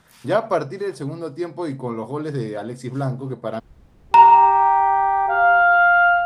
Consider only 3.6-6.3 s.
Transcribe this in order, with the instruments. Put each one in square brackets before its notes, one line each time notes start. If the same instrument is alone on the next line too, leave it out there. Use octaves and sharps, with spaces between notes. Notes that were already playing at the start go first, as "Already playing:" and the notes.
[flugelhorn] G4 [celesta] A#5
[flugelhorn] F5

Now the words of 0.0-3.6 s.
Ya a partir del segundo tiempo y con los goles de Alexis Blanco, que para